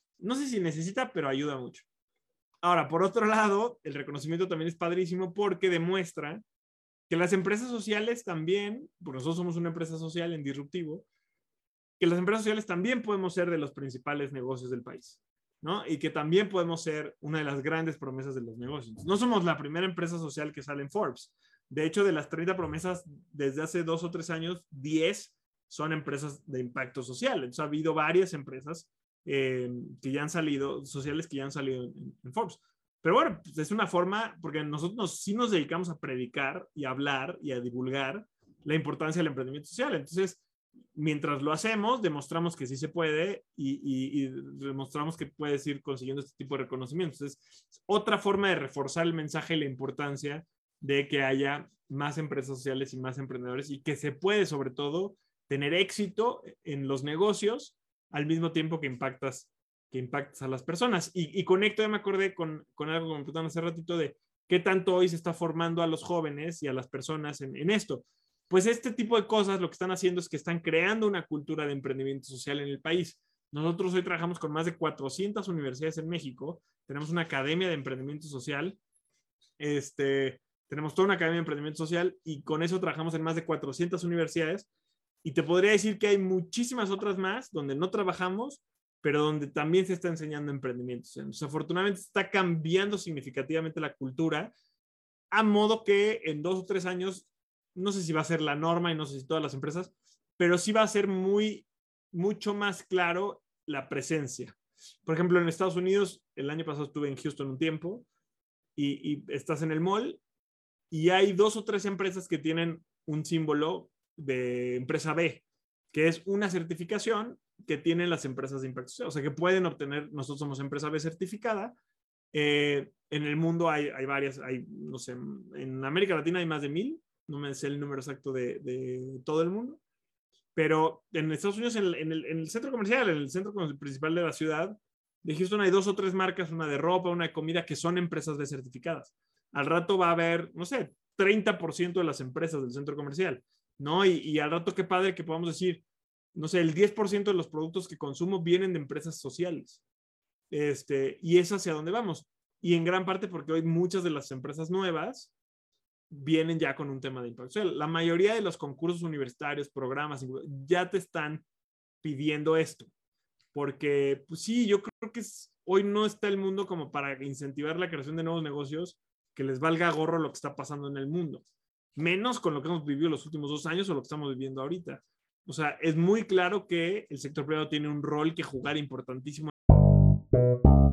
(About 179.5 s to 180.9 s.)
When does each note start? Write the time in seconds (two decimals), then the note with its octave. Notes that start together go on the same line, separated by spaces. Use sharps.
179.69 G1
180.33 B2
180.64 C#2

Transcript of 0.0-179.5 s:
No sé si necesita, pero ayuda mucho. Ahora, por otro lado, el reconocimiento también es padrísimo porque demuestra que las empresas sociales también, pues nosotros somos una empresa social en Disruptivo, que las empresas sociales también podemos ser de los principales negocios del país, ¿no? Y que también podemos ser una de las grandes promesas de los negocios. No somos la primera empresa social que sale en Forbes. De hecho, de las 30 promesas desde hace dos o tres años, 10 son empresas de impacto social. Entonces, ha habido varias empresas eh, que ya han salido, sociales que ya han salido en, Forbes. Pero bueno, pues es una forma, porque nosotros nos, sí nos dedicamos a predicar y hablar y a divulgar la importancia del emprendimiento social. Entonces, mientras lo hacemos, demostramos que sí se puede y, demostramos que puedes ir consiguiendo este tipo de reconocimientos. Es otra forma de reforzar el mensaje y la importancia de que haya más empresas sociales y más emprendedores y que se puede, sobre todo, tener éxito en los negocios al mismo tiempo que impactas, que impactas a las personas. Y, y conecto, ya me acordé con, con algo que me hace ratito de qué tanto hoy se está formando a los jóvenes y a las personas en esto. Pues este tipo de cosas lo que están haciendo es que están creando una cultura de emprendimiento social en el país. Nosotros hoy trabajamos con más de 400 universidades en México, tenemos una academia de emprendimiento social, este, tenemos toda una academia de emprendimiento social y con eso trabajamos en más de 400 universidades. Y te podría decir que hay muchísimas otras más donde no trabajamos, pero donde también se está enseñando emprendimiento. Entonces, afortunadamente está cambiando significativamente la cultura, a modo que en dos o tres años no sé si va a ser la norma y no sé si todas las empresas, pero sí va a ser muy, mucho más claro la presencia. Por ejemplo, en Estados Unidos, el año pasado estuve en Houston un tiempo y, y estás en el mall y hay dos o tres empresas que tienen un símbolo de empresa B, que es una certificación que tienen las empresas de impacto social, o sea, que pueden obtener, nosotros somos empresa B certificada. Eh, en el mundo hay, hay varias, hay, no sé, en América Latina hay más de mil, no me sé el número exacto de, todo el mundo, pero en Estados Unidos, en el, en, el, en el, centro comercial, en el centro principal de la ciudad de Houston, hay dos o tres marcas, una de ropa, una de comida, que son empresas de certificadas. Al rato va a haber, no sé, 30% de las empresas del centro comercial, ¿no? Y, y al rato qué padre que podamos decir, no sé, el 10% de los productos que consumo vienen de empresas sociales. Este, y es hacia dónde vamos. Y en gran parte porque hoy muchas de las empresas nuevas vienen ya con un tema de impacto social. La mayoría de los concursos universitarios, programas, ya te están pidiendo esto. Porque, pues sí, yo creo que es, hoy no está el mundo como para incentivar la creación de nuevos negocios que les valga gorro lo que está pasando en el mundo. Menos con lo que hemos vivido los últimos dos años o lo que estamos viviendo ahorita. O sea, es muy claro que el sector privado tiene un rol que jugar importantísimo